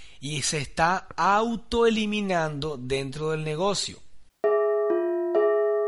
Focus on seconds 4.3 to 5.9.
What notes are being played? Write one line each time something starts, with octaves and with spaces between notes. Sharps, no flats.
G#4 E5
F4
G#4 E5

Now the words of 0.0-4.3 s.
y se está autoeliminando dentro del negocio.